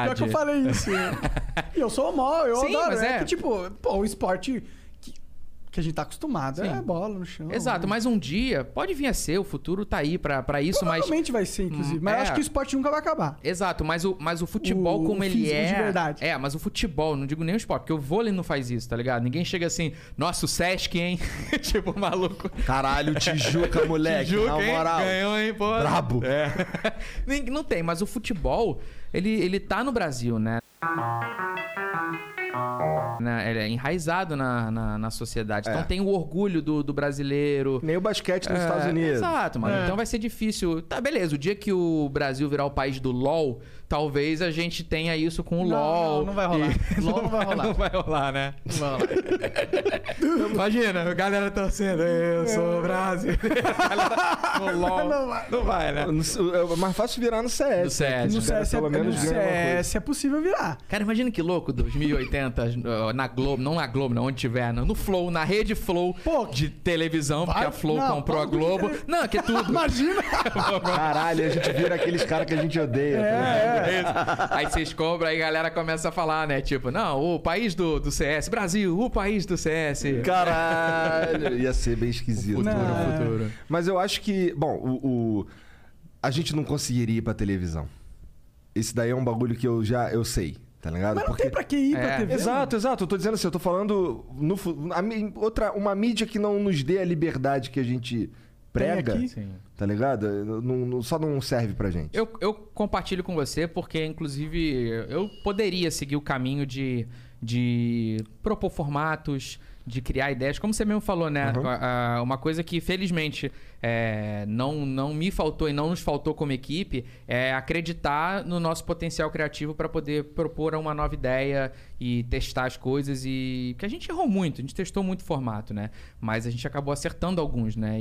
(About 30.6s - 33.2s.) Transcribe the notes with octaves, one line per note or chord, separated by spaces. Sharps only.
E3
A#2
A#3
F#3
E5
G3
E3
G#4
F#4
B2
D#2
A#2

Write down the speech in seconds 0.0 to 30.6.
Pior que eu falei isso. e eu sou mal, eu Sim, adoro. mas é. é. que, tipo, pô, o esporte que, a gente tá acostumado Sim. é bola no chão. Exato, mas um dia pode vir a ser, o futuro tá aí pra, pra isso, mas. Provavelmente vai ser, inclusive. Hum, Mas eu é. acho que o esporte nunca vai acabar. Exato, mas o, mas o futebol O como ele físico é. de verdade. É, mas o futebol, não digo nem o esporte, porque o vôlei não faz isso, tá ligado? Ninguém chega assim, nossa, o Sesc, hein? tipo, maluco. Caralho, Tijuca, moleque. Tijuca, na hein? moral. Ganhou, hein, pô. Brabo. É. Não tem, mas o futebol, ele, ele tá no Brasil, né?